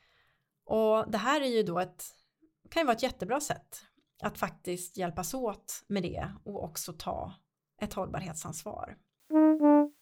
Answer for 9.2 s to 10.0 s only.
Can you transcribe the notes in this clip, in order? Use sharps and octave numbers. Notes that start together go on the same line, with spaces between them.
D#4
D4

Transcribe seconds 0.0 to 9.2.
Och det här är ju då ett, kan ju vara ett jättebra sätt att faktiskt hjälpas åt med det och också ta ett hållbarhetsansvar